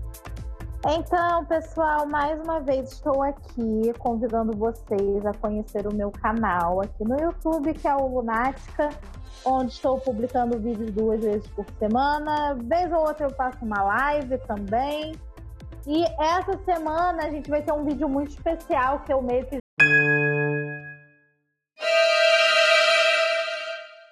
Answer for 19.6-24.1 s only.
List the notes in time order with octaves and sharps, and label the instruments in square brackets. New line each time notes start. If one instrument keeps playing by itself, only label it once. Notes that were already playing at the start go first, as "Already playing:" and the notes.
[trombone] D3 [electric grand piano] G#6 D#7
[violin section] D#5 E5 F6 G6 D7